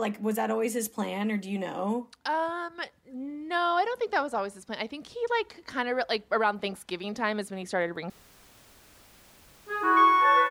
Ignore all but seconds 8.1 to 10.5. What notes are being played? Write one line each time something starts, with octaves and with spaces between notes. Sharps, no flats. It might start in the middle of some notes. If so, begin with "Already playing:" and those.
G#4
E4 F#4
C#6
B4 C#5 A5
B4